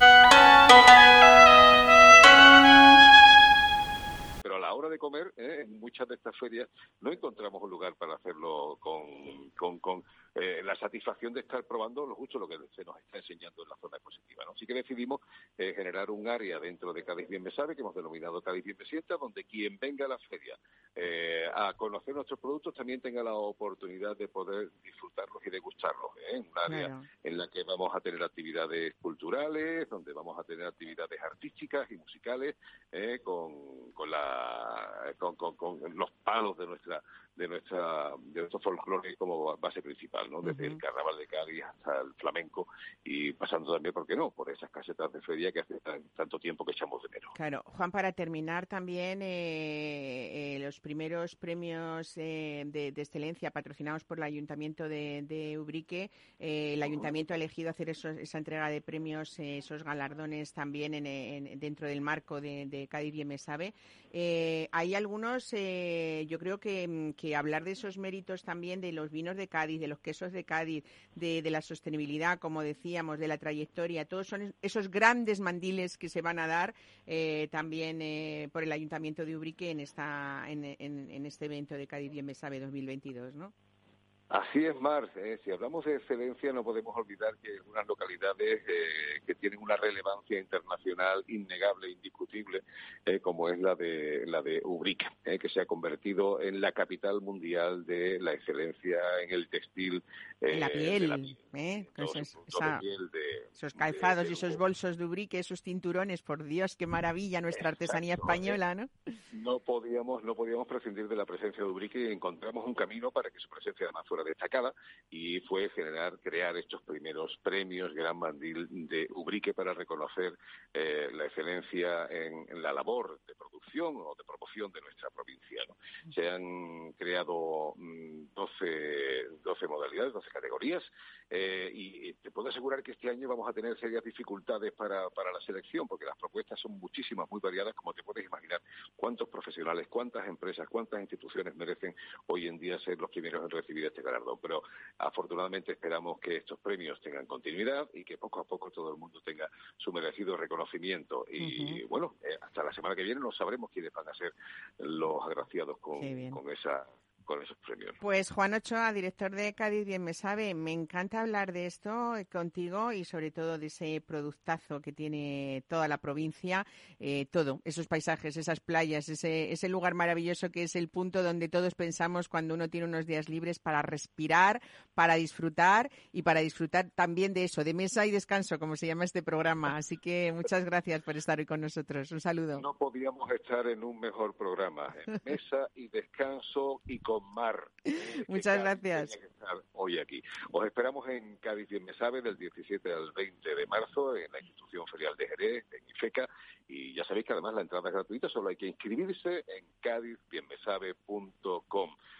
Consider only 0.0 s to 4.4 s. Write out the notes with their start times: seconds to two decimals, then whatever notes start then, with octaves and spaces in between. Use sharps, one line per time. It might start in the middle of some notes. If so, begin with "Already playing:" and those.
Already playing: B3 F#5
0.24 B5
0.31 C#4 A5
0.69 B3 B5
0.88 B3
0.95 G#5
1.22 E5
1.46 D#5
1.86 E5
2.23 C#4 F#5
2.63 G#5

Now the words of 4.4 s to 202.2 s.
Pero a la hora de comer, ¿eh? en muchas de estas ferias no encontramos un lugar para hacerlo con, con, la satisfacción de estar probando lo justo lo que se nos está enseñando en la zona expositiva. Así que decidimos generar un área dentro de Cádiz Bien Me Sabe, que hemos denominado Cádiz Bien Me Sienta, donde quien venga a la feria eh, a conocer nuestros productos también tenga la oportunidad de poder disfrutarlos y degustarlos. ¿eh? En un área en la que vamos a tener actividades culturales, donde vamos a tener actividades artísticas y musicales, ¿eh? con, con, la, con, con, los palos de nuestra de nuestra de nuestro folclore como base principal, ¿no? Desde el carnaval de Cádiz hasta el flamenco y pasando también, ¿por qué no?, por esas casetas de feria que hace tanto tiempo que echamos de menos. Claro, Juan, para terminar también eh, eh, los primeros premios eh, de, excelencia patrocinados por el Ayuntamiento de, Ubrique, el Ayuntamiento ha elegido hacer esa entrega de premios, esos galardones también en, dentro del marco de, Cádiz Bien Me Sabe. hay algunos, yo creo que que hablar de esos méritos también de los vinos de Cádiz, de los quesos de Cádiz, de, la sostenibilidad, como decíamos, de la trayectoria, todos son esos grandes mandiles que se van a dar eh, también eh, por el Ayuntamiento de Ubrique en, esta, en, en, este evento de Cádiz Bien Me Sabe 2022, ¿no? Así es, Mar. ¿eh? si hablamos de excelencia, no podemos olvidar que algunas localidades eh, que tienen una relevancia internacional innegable, indiscutible, eh, como es la de la de Ubrique, que se ha convertido en la capital mundial de la excelencia en el textil. la piel, esos calzados y esos bolsos de Ubrique, esos cinturones, por Dios, qué maravilla nuestra artesanía española, ¿no? No podíamos, no podíamos prescindir de la presencia de Ubrique y encontramos un camino para que su presencia además fuera destacada y fue generar, crear estos primeros premios Gran Mandil de Ubrique para reconocer eh, la excelencia en, la labor de o de promoción de nuestra provincia. Se han creado 12, mm, 12 modalidades, 12 categorías eh, y te puedo asegurar que este año vamos a tener serias dificultades para, para la selección porque las propuestas son muchísimas, muy variadas, como te puedes imaginar. ¿Cuántos profesionales, cuántas empresas, cuántas instituciones merecen hoy en día ser los primeros en recibir este galardón? Pero afortunadamente esperamos que estos premios tengan continuidad y que poco a poco todo el mundo tenga su merecido reconocimiento. Y bueno, eh, hasta la semana que viene no sabremos quiénes van a ser los agraciados con, con esa con esos premios. Pues Juan Ochoa, director de Cádiz Bien Me Sabe, me encanta hablar de esto contigo y sobre todo de ese productazo que tiene toda la provincia, eh, todo, esos paisajes, esas playas, ese, ese lugar maravilloso que es el punto donde todos pensamos cuando uno tiene unos días libres para respirar, para disfrutar y para disfrutar también de eso, de mesa y descanso, como se llama este programa. Así que muchas gracias por estar hoy con nosotros. Un saludo. No podíamos estar en un mejor programa, en mesa y descanso y con con mar. Muchas gracias. Hoy aquí. Os esperamos en Cádiz Bien Me Sabe del 17 al 20 de marzo en la institución ferial de Jerez, en IFECA. Y ya sabéis que además la entrada es gratuita, solo hay que inscribirse en cádizbienmesabe.com